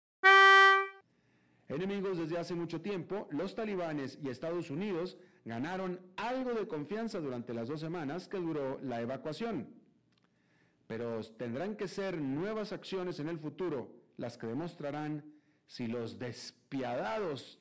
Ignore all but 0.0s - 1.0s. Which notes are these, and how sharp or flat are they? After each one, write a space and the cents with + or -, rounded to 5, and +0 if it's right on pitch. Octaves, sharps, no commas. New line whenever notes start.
G4 -10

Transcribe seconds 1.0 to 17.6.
Enemigos desde hace mucho tiempo, los talibanes y Estados Unidos ganaron algo de confianza durante las dos semanas que duró la evacuación. Pero tendrán que ser nuevas acciones en el futuro las que demostrarán si los despiadados